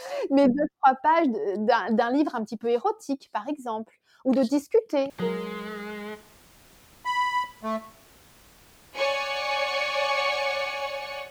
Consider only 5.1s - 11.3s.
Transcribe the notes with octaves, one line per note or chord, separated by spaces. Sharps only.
F#3 G#3 A#4
B5
A3
C#5 D5 F#5 G#5 C#6